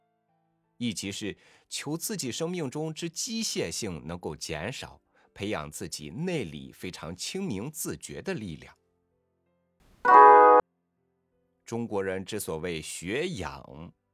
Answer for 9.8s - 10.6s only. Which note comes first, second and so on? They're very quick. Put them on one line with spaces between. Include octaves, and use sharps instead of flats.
B4 F#4 D#4 G#4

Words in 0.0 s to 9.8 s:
亦即是求自己生命中之机械性能够减少。培养自己内里非常清明自觉的力量。